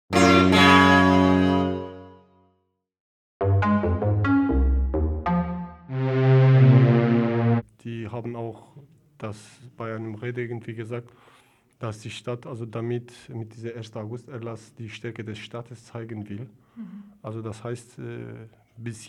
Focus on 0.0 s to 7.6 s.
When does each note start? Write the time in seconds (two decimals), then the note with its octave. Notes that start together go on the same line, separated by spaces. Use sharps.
0.13 F#2 A2 F4
0.52 C#3 G#3
3.41 G2
3.62 G#3
3.83 F2
4.02 G#2
4.25 C#4
4.49 C2
4.94 D#2
5.26 F3
5.87 C3
6.50 A#2